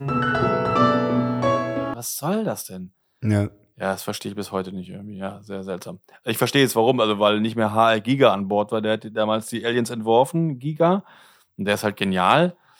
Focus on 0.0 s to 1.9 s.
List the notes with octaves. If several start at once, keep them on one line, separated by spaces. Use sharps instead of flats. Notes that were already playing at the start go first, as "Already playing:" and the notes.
Already playing: C#3
B2 E6
F#6
E5 E6
F#3
E6
B2 D5 D6
B2
E4 C#5 C#6
C#4